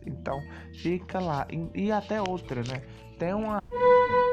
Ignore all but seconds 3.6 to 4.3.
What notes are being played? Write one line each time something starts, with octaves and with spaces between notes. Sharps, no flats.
B4